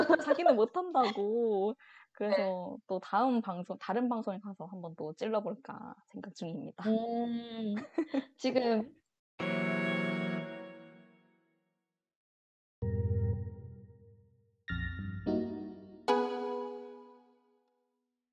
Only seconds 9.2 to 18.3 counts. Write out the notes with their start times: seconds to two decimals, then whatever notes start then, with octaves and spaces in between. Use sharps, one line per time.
9.40 C3 E3 F#3 A#3 C#5
12.82 F2 G#2 B2 G3 A#4
14.68 A#1 F2 F6 A6 A#6
14.99 G2
15.26 G3 A#3 D#4 E4 F#4
16.08 B3 G#4 B4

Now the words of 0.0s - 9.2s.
자기는 못한다고. 그래서 또 다음 방송, 다른 방송에 가서 한번 또 찔러볼까 생각 중입니다. 음, 지금